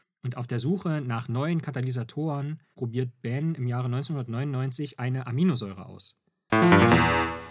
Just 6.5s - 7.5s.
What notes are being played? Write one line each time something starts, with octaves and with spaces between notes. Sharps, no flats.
A2
F3
G2
A#2
E2